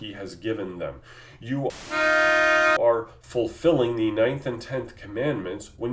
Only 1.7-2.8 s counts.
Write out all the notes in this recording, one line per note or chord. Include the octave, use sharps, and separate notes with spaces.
D#4 F4